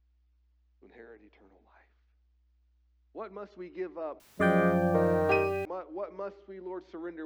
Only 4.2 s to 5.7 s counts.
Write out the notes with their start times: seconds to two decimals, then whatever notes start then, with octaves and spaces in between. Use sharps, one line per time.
4.40 F#2 F3 G#3 D5 G5
4.94 D#3
5.29 G4 D#7